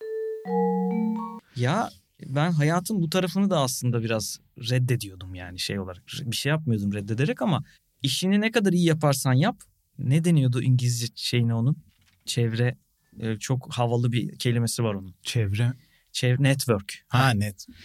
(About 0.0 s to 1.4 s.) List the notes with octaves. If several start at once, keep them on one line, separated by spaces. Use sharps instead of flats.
A4
F#3 A#4 G#5
A3
A#5 C#6